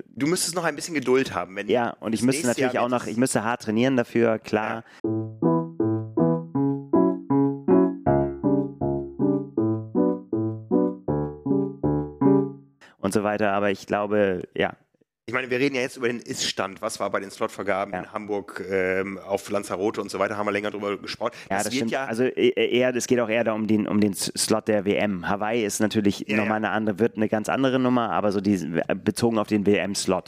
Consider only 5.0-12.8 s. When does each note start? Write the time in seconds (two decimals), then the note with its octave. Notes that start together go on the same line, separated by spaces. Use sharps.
5.04 A2
5.42 E3 B3 E4
5.80 A2
6.17 E3 B3 E4
6.55 C#3
6.93 F#3 C#4 E4
7.30 C#3
7.68 F#3 C#4 E4
8.06 C#2
8.43 C#3 G3 D4
8.81 C#2
9.19 C#3 G3 D4
9.57 A2
9.95 F#3 B3 D4
10.32 A2
10.71 F#3 B3 D4
11.08 D2
11.45 C#3 G3
11.83 D2
12.21 C#3 G3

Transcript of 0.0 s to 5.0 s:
Du müsstest noch ein bisschen Geduld haben. Wenn ja, und ich müsste natürlich auch noch, ich müsste hart trainieren dafür, klar, ja.